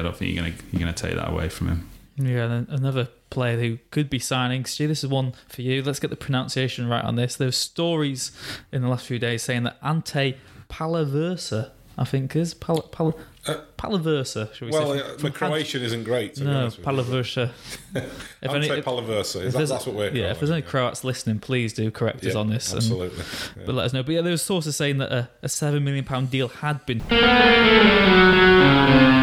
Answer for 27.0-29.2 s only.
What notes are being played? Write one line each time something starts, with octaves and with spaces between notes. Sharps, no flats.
A#3
B3
A3
A#3
A3
G#3
G3
F#3
F#3
C#3
C3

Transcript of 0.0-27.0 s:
don't think you're gonna you're gonna take that away from him. Yeah, another player who could be signing. Stu, this is one for you. Let's get the pronunciation right on this. There's stories in the last few days saying that Ante Palaversa, I think is Pal, Pal, Uh, Palaversa, should we Well, say? uh, from- the Croatian isn't great. No, honest with you. Palaversa. if I'd say Palaversa. if that, that's what we're Yeah, if there's any Croats listening, please do correct us on this. and- Absolutely. Yeah. But let us know. But yeah, there was sources saying that a, a seven million pound deal had been